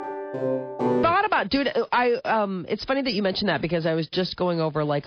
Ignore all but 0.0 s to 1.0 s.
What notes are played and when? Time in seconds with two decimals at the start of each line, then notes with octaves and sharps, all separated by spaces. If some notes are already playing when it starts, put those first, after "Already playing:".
Already playing: D4 G4 D5
0.33 C3
0.79 B2 G3 D4 A4 D5